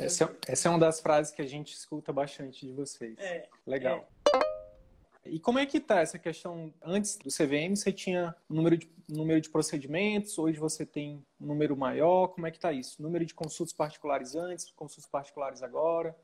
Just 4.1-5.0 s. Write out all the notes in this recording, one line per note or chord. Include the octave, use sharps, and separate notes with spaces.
D5
C4
D#5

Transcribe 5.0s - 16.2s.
É. E como é que tá essa questão? Antes do CVM, você tinha número de, número de procedimentos, hoje você tem um número maior, como é que tá isso? Número de consultas particulares antes, consultas particulares agora?